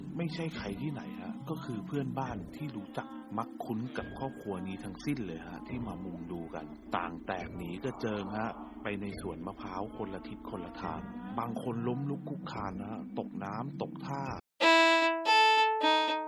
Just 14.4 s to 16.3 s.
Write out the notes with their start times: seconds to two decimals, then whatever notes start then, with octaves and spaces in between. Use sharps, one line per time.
14.61 E4
15.26 A4
15.82 D#4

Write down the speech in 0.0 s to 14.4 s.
ไม่ใช่ใครที่ไหนฮะก็คือเพื่อนบ้านที่รู้จักมักคุ้นกับครอบครัวนี้ทั้งสิ้นเลยฮะที่มามุงดูกันต่างแตกหนีกระเจิงฮะไปในสวนมะพร้าวคนละทิศคนละทางบางคนล้มลุกคุกคานนะฮะตกน้ำตกท่า